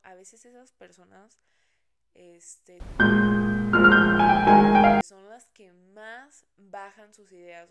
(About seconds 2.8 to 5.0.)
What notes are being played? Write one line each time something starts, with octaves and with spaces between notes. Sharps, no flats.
A#2 G#3 G6
A#2 F3 G#3 F6
F6
G6
G#5
G5
D#3 G#3 G#5
G5
F5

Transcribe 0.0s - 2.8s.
a veces esas personas este,